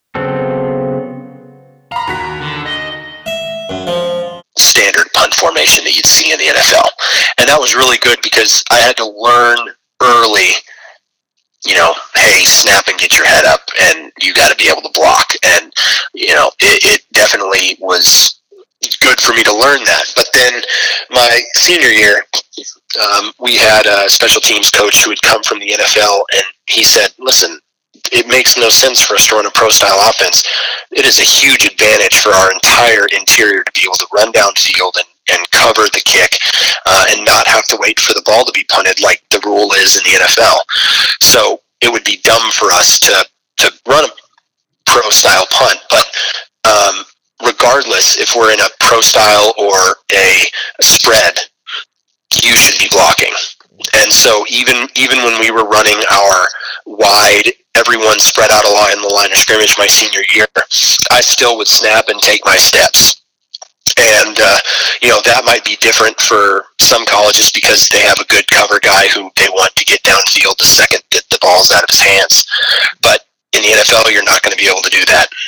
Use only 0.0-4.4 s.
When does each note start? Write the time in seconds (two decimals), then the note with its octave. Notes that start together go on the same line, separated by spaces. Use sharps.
0.15 C#3 F#3 B3 C4 A4
1.92 F5 A#5 B5
2.07 D#2 F#4 B6
2.41 D3
2.66 D#5
3.26 E5
3.69 F#2
3.87 F3